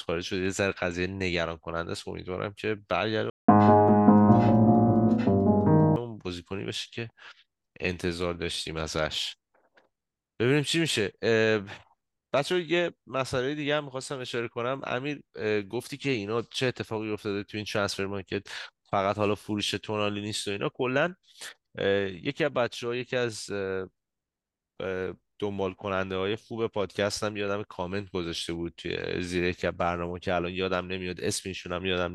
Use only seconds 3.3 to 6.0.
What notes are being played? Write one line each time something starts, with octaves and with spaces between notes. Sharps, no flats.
G#2
G#3
G#3
G#2
A#1
A2
A#1
A2
B3
G2
G#3
D#3